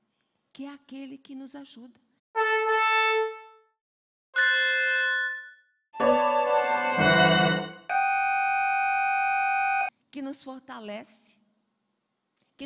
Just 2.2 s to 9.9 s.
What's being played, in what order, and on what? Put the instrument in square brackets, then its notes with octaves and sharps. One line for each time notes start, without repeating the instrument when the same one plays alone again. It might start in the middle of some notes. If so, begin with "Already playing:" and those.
[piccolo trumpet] A4
A4
[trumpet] C5 [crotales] F#6 A6
[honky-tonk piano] B3 C#5 D5 [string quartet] A5
[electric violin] C5 F#5
[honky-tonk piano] G1 [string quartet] E3 F#6 A#6
[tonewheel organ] F#5 G5 D#6